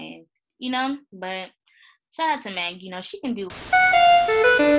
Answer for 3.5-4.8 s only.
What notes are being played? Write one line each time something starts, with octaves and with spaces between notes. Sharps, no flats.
F#5
F5
A4
B4
D4